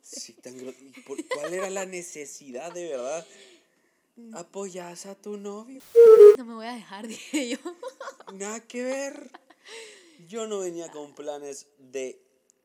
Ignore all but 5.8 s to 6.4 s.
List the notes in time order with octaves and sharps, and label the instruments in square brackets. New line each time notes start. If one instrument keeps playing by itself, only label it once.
[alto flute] A#4
A4
G#4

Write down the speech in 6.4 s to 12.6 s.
No me voy a dejar, dije yo. Nada que ver. Yo no venía con planes de.